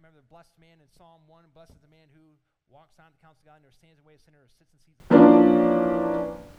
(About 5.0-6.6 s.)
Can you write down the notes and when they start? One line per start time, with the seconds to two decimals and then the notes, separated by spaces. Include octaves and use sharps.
5.10 E3 F3 A#3 C#4 D4 D5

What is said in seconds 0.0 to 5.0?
Remember the blessed man in Psalm 1 blessed is the man who walks on the counsel of God, nor stands in the sinner, or sits in seats